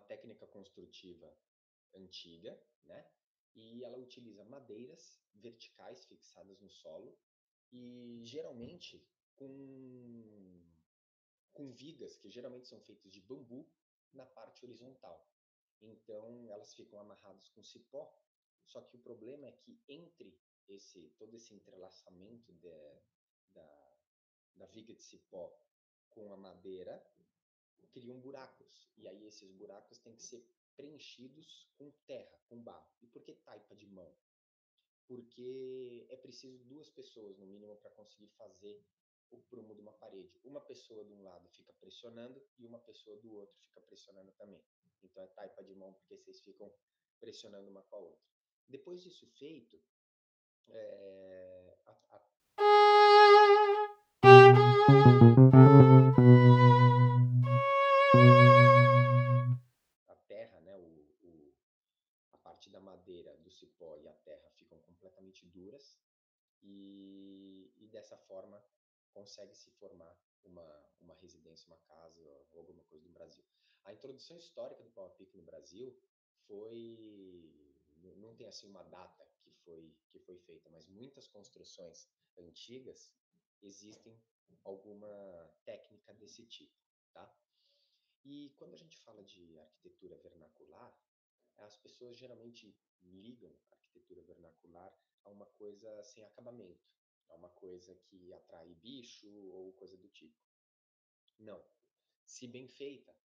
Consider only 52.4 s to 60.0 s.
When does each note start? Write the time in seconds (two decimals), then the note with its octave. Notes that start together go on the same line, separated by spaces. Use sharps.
52.61 G#4
54.23 B2 G4
54.57 G#4
54.88 C#3
55.05 B2
55.21 A#2
55.37 C3
55.53 C3 A4
55.67 C#3
55.81 C3
56.18 B2 B4
57.49 C#5
58.14 B2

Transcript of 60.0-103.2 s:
a, terra, né, o, o, a parte da madeira, do cipó e a terra ficam completamente duras e, e dessa forma consegue se formar uma, uma residência, uma casa ou alguma coisa no Brasil. A introdução histórica do pau a pique no Brasil foi não tem assim uma data que foi que foi feita, mas muitas construções antigas existem alguma técnica desse tipo, tá? E quando a gente fala de arquitetura vernacular, as pessoas geralmente ligam a arquitetura vernacular a uma coisa sem acabamento, a uma coisa que atrai bicho ou coisa do tipo. Não. Se bem feita,